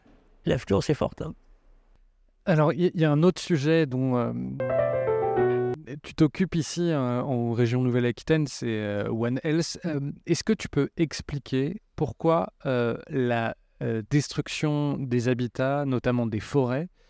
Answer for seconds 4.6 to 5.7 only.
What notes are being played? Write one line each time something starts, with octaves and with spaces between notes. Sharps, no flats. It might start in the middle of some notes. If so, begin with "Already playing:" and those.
Already playing: B2 C5
E5
D5
C5
A4
G4
B2 F#4